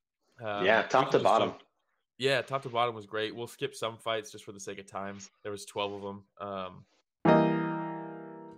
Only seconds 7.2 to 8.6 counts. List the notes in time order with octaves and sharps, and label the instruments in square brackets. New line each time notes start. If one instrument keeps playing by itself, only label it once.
[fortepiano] E3 G3 A#3 D#5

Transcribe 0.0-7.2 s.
Um, yeah, top to bottom. yeah, top to bottom was great. We'll skip some fights just for the sake of time. There was twelve of them. Um,